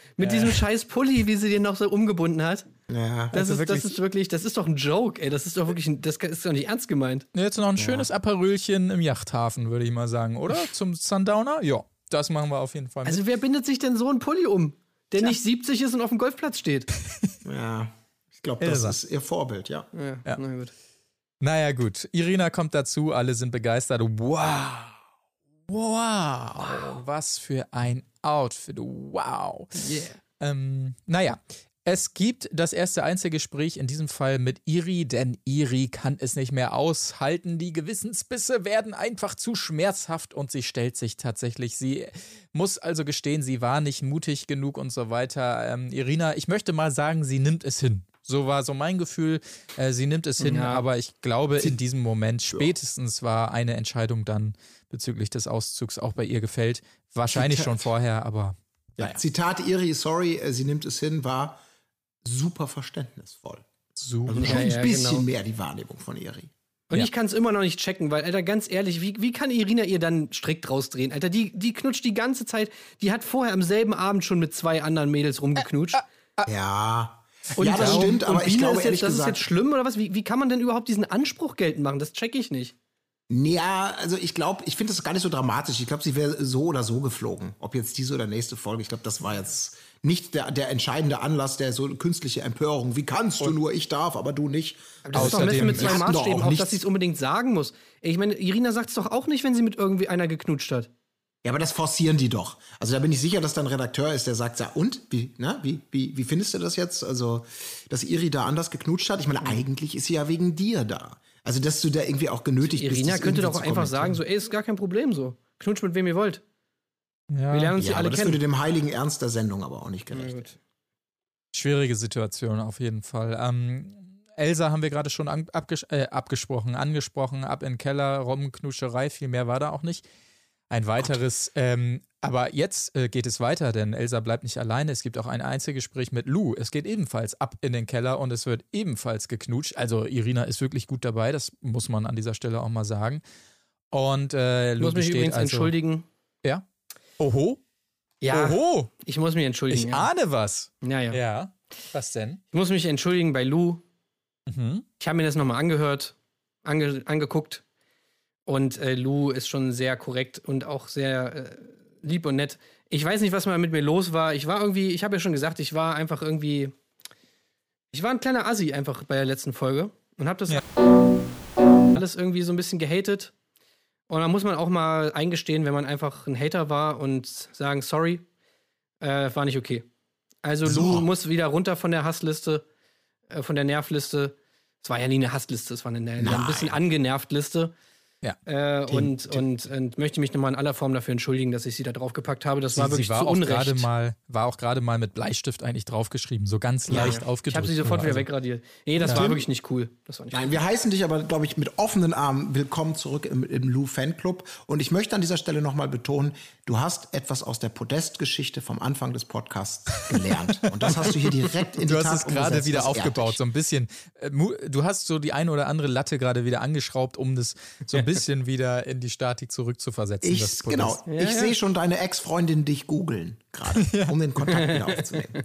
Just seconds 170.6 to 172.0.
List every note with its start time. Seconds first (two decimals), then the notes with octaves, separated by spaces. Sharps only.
170.77 B2 F#3 B3 D4
171.57 B2 F#3 B3 D4 F#4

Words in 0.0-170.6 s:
Mit diesem scheiß Pulli, wie sie den noch so umgebunden hat. Ja. Das, Also ist, das wirklich- ist wirklich, das ist doch ein Joke, ey. Das ist doch wirklich, ein, das ist doch nicht ernst gemeint. Jetzt noch ein schönes Aperölchen im Yachthafen, würde ich mal sagen, oder? Zum Sundowner? Ja, das machen wir auf jeden Fall. mit. Also wer bindet sich denn so einen Pulli um, der nicht 70 ist und auf dem Golfplatz steht? ja. Ich glaube, das ist ihr Vorbild, ja. Ja, Ja. na gut. Naja, gut. Irina kommt dazu, alle sind begeistert. Wow. Wow. Was für ein Outfit. Wow. Yeah. Ähm, naja. Es gibt das erste Einzelgespräch in diesem Fall mit Iri, denn Iri kann es nicht mehr aushalten. Die Gewissensbisse werden einfach zu schmerzhaft und sie stellt sich tatsächlich. Sie muss also gestehen, sie war nicht mutig genug und so weiter. Ähm, Irina, ich möchte mal sagen, sie nimmt es hin. So war so mein Gefühl. Äh, sie nimmt es hin, Ja. aber ich glaube, in diesem Moment spätestens war eine Entscheidung dann bezüglich des Auszugs auch bei ihr gefällt. Wahrscheinlich schon vorher, aber ja. Zitat Iri, sorry, äh, sie nimmt es hin, war super verständnisvoll. super. Also schon Ja, ja, ein bisschen genau. mehr die Wahrnehmung von Iri. Und Ja. ich kann es immer noch nicht checken, weil, Alter, ganz ehrlich, wie, wie kann Irina ihr dann strikt rausdrehen? Alter, die, die knutscht die ganze Zeit. Die hat vorher am selben Abend schon mit zwei anderen Mädels rumgeknutscht. Ja. Und ja, das darum- stimmt, aber ich glaube ist jetzt, das ist jetzt schlimm oder was? Wie, wie kann man denn überhaupt diesen Anspruch geltend machen? Das check ich nicht. Ja, also ich glaube, ich finde das gar nicht so dramatisch. Ich glaube, sie wäre so oder so geflogen. Ob jetzt diese oder nächste Folge. Ich glaube, das war jetzt nicht der, der entscheidende Anlass, der so künstliche Empörung. Wie kannst du nur, ich darf, aber du nicht. Das ist doch Außerdem- messen mit zwei Maßstäben, auch auch, dass sie es unbedingt sagen muss. Ich meine, Irina sagt es doch auch nicht, wenn sie mit irgendwie einer geknutscht hat. Ja, aber das forcieren die doch. Also da bin ich sicher, dass da ein Redakteur ist, der sagt, ja, und? Wie, na, wie, wie, wie findest du das jetzt? Also, dass Iri da anders geknutscht hat? Ich meine, eigentlich ist sie ja wegen dir da. Also, dass du da irgendwie auch genötigt bist. Irina das könnte doch zu einfach sagen, so, ey, ist gar kein Problem so. Knutscht mit wem ihr wollt. Ja. Wir lernen uns Ja, ja alle aber das kennen. würde dem heiligen Ernst der Sendung aber auch nicht gerecht. Schwierige Situation auf jeden Fall. Ähm, Elsa haben wir gerade schon an, abges äh, abgesprochen, angesprochen, ab in den Keller, Rumknuscherei, viel mehr war da auch nicht. Ein weiteres, ähm, aber jetzt äh, geht es weiter, denn Elsa bleibt nicht alleine. Es gibt auch ein Einzelgespräch mit Lou. Es geht ebenfalls ab in den Keller und es wird ebenfalls geknutscht. Also Irina ist wirklich gut dabei, das muss man an dieser Stelle auch mal sagen. Und äh, Ich Lou muss mich übrigens also, entschuldigen. Ja. Oho. Ja, Oho. ich muss mich entschuldigen. Ich ja. ahne was. Ja, ja. Ja. Was denn? Ich muss mich entschuldigen bei Lou. Mhm. Ich habe mir das nochmal angehört, ange, angeguckt. Und äh, Lou ist schon sehr korrekt und auch sehr äh, lieb und nett. Ich weiß nicht, was mal mit mir los war. Ich war irgendwie, ich habe ja schon gesagt, ich war einfach irgendwie. Ich war ein kleiner Assi einfach bei der letzten Folge und habe das Ja.